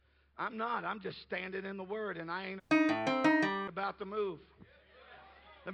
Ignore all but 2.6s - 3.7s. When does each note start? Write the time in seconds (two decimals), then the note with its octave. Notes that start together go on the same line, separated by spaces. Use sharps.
2.71 D#4
2.89 A2
3.07 C4
3.24 D#4
3.42 G3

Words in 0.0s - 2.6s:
I'm not. I'm just standing in the Word and I ain't